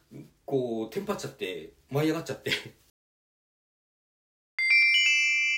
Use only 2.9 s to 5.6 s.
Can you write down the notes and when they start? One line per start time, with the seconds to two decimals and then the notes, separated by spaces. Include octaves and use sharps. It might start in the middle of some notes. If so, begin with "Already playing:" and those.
4.59 C7
4.70 D7
4.82 D7
4.94 F#7
5.06 E7